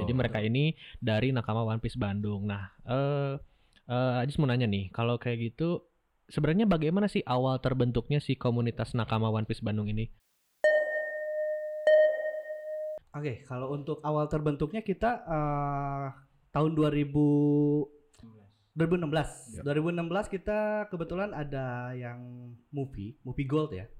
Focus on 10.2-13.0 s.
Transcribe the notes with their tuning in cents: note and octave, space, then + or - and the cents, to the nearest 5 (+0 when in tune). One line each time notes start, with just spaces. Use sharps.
D#5 -30
D#5 -15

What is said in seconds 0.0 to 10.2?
Jadi mereka ini dari nakama One Piece Bandung. Nah, eh eh, Ajis mau nanya nih, kalau kayak gitu sebenarnya bagaimana sih awal terbentuknya si komunitas nakama One Piece Bandung ini?